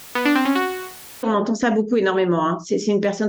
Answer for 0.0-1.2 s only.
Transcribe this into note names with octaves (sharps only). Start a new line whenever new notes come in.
B3
D4
C4
C#4
F#4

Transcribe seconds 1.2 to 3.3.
On entend ça beaucoup, énormément. Hein. C'est une personne